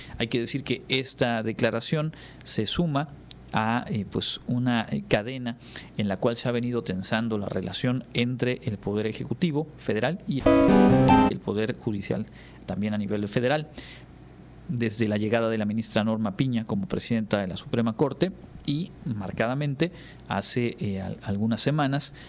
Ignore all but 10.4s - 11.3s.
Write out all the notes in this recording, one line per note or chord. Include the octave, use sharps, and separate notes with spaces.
G#2 C#4 E4 B4 D#5
G3 B3 D4 G#4
C3 C4
G2 G#3 C4 G5 A5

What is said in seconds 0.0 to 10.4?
Hay que decir que esta declaración se suma a eh, pues una eh, cadena en la cual se ha venido tensando la relación entre el poder ejecutivo federal y